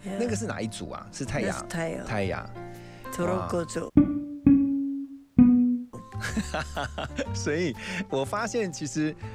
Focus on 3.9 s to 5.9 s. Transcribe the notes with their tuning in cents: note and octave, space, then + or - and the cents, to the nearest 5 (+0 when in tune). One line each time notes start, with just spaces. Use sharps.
D4 -20
C#4 +0
B3 -10